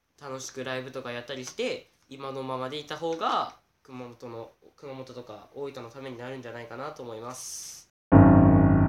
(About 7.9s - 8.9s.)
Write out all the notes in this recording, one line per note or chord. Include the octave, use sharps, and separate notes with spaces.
G#1 F#2 D#3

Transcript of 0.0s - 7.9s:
楽しくライブとかやったりして今のままでいた方が熊本の熊本とか大分のためになるんじゃないかなと思います。